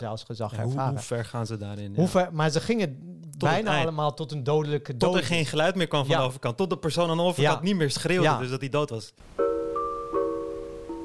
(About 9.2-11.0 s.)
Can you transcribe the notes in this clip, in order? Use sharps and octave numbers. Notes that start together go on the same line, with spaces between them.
E4 G4 A#4 C#5 E6
D6
E4 G4 A#4 C#5 C#6
E4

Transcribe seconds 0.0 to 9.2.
ze als gezag Ja, hoe, ervaren. hoe ver gaan ze daarin? Hoe ver- maar ze gingen bijna allemaal tot een dodelijke dood. Tot er geen geluid meer kwam van de overkant. Tot de persoon aan de overkant niet meer schreeuwde, dus dat hij dood was.